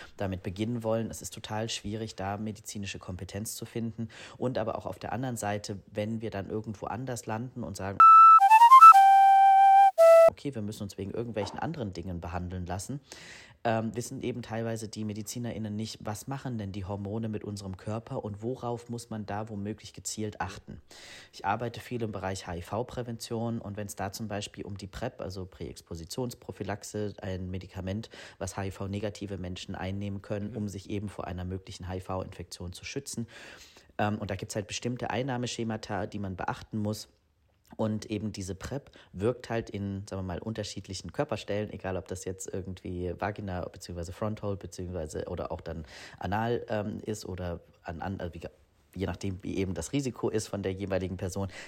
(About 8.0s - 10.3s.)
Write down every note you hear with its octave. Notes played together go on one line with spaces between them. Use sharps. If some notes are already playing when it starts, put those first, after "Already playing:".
Already playing: E6
G5
A5
A#5
C6
E6
G5
E5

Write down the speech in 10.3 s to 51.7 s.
okay, wir müssen uns wegen irgendwelchen anderen Dingen behandeln lassen, ähm, wissen eben teilweise die MedizinerInnen nicht, was machen denn die Hormone mit unserem Körper und worauf muss man da womöglich gezielt achten. Ich arbeite viel im Bereich HIV-Prävention und wenn es da zum Beispiel um die PrEP, also Präexpositionsprophylaxe, ein Medikament, was HIV-negative Menschen einnehmen können, mhm. um sich eben vor einer möglichen HIV-Infektion zu schützen. Ähm, und da gibt es halt bestimmte Einnahmeschemata, die man beachten muss und eben diese PrEP wirkt halt in, sagen wir mal, unterschiedlichen Körperstellen, egal ob das jetzt irgendwie Vagina bzw. Fronthole bzw. oder auch dann anal ähm, ist oder an, an also je nachdem, wie eben das Risiko ist von der jeweiligen Person.